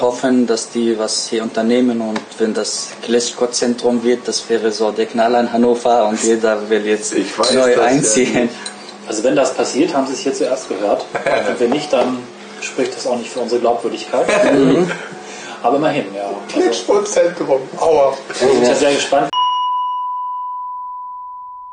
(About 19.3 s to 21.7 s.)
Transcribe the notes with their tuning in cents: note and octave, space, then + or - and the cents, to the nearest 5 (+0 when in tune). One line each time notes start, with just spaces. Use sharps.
B5 +15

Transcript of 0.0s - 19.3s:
hoffen, dass die was hier unternehmen und wenn das Klitschko-Zentrum wird, das wäre so der Knaller in Hannover und jeder will jetzt Ich weiß neu das ja einziehen. Also wenn das passiert, haben Sie es hier zuerst gehört. Und wenn nicht, dann spricht das auch nicht für unsere Glaubwürdigkeit. Aber immerhin, ja. Also, Klitschko-Zentrum. Aua. ich bin ja sehr gespannt.